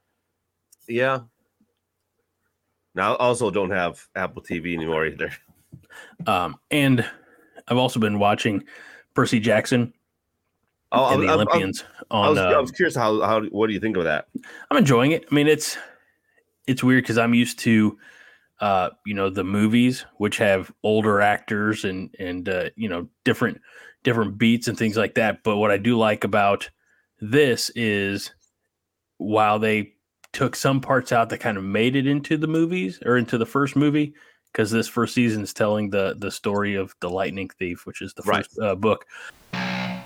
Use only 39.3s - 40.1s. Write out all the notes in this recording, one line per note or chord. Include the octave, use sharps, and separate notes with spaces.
B1